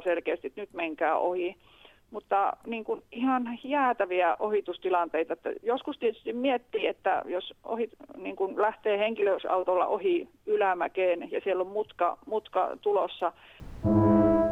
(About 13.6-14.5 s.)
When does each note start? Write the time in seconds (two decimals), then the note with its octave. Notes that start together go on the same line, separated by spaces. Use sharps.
13.84 G#2 E4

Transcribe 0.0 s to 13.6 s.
selkeästi, että nyt menkää ohi. Mutta niin kuin ihan jäätäviä ohitustilanteita. Että joskus tietysti miettii, että jos ohi, niin kuin lähtee henkilöautolla ohi ylämäkeen ja siellä on mutka, mutka tulossa,